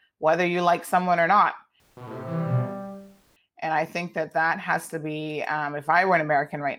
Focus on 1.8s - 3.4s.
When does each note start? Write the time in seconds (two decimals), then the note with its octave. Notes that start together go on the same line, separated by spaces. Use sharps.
1.97 B2
2.07 A2 C3
2.27 E3
2.37 G3
2.46 B2